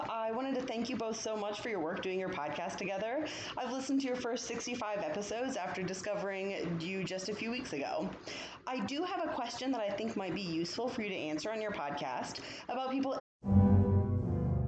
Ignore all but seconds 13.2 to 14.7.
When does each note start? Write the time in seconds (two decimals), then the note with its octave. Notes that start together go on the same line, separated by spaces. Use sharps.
13.44 F#1 C#2 G2 A#2 G3 B3
13.88 B2
14.20 D2 G2 B2 F3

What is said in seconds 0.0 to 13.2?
I wanted to thank you both so much for your work doing your podcast together. I've listened to your first 65 episodes after discovering you just a few weeks ago. I do have a question that I think might be useful for you to answer on your podcast about people